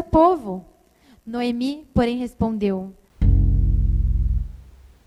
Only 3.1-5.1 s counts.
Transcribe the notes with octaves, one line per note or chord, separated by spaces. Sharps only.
F#1 C2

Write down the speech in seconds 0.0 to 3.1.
povo. Noemi, porém, respondeu: